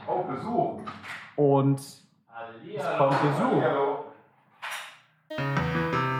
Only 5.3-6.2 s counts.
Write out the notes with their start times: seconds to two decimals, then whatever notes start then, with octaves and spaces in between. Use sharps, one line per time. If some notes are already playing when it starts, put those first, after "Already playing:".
Already playing: D#4
5.38 C#3
5.57 E2
5.75 E3
5.93 C3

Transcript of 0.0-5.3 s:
Oh, Besuch! Und es kommt Besuch. Hallo.